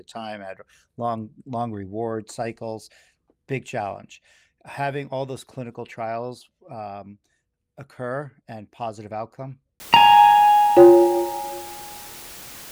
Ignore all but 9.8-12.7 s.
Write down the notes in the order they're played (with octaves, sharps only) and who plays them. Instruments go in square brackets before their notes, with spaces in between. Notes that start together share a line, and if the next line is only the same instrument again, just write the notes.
[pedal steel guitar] G#5 A#5
[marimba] F4 C#5 G5